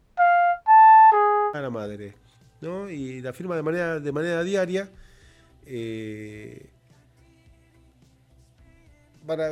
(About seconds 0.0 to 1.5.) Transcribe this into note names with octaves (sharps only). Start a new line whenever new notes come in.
F5
A5
G#4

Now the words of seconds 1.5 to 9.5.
a la madre. ¿no? Y la firma de manera, de manera diaria. Eh, para,